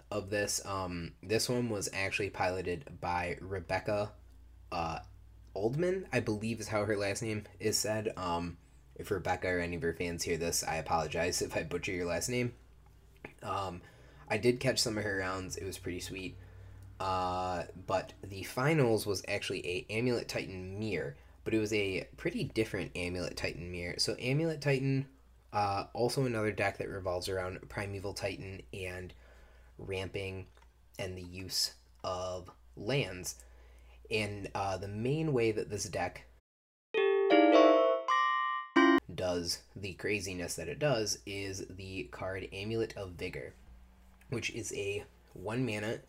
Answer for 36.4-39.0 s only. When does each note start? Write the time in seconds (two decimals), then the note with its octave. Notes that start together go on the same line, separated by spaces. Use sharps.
36.94 G4 A4
37.30 D#4 E4 G#4 D5 F5
37.52 A#4 C5 E5 C#6
38.08 C6 D6 A#6
38.76 C#4 E4 F4 C6 G6 A#6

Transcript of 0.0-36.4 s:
of this. Um, this one was actually piloted by Rebecca uh, Oldman, I believe is how her last name is said. Um, if Rebecca or any of her fans hear this, I apologize if I butcher your last name. Um, I did catch some of her rounds. It was pretty sweet. Uh, but the finals was actually a Amulet Titan mirror, but it was a pretty different Amulet Titan mirror. So Amulet Titan, uh, also another deck that revolves around Primeval Titan and ramping and the use of lands. And uh, the main way that this deck